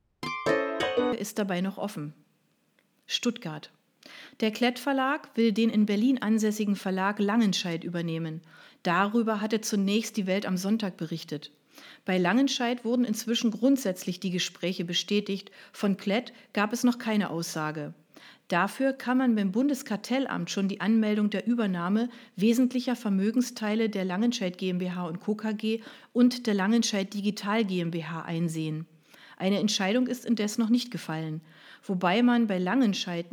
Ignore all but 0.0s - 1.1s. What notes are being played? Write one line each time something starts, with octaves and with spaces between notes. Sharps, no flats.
C6 D6
C#4 E4 A4 C5 D#5
C5 C#5 D#5 F#5 F#7
B3 D4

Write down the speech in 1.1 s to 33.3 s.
ist dabei noch offen. Stuttgart. Der Klett Verlag will den in Berlin ansässigen Verlag Langenscheidt übernehmen. Darüber hatte zunächst die Welt am Sonntag berichtet. Bei Langenscheidt wurden inzwischen grundsätzlich die Gespräche bestätigt. Von Klett gab es noch keine Aussage. Dafür kann man beim Bundeskartellamt schon die Anmeldung der Übernahme wesentlicher Vermögensteile der Langenscheidt GmbH und Co. KG und der Langenscheidt Digital GmbH einsehen. Eine Entscheidung ist indes noch nicht gefallen, wobei man bei Langenscheidt